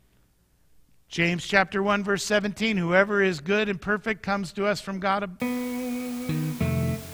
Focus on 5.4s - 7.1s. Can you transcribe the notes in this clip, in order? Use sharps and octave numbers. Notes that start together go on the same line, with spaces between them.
B3
D#3
F2 C3 D#3 A3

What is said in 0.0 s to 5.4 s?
James chapter 1 verse 17 whoever is good and perfect comes to us from God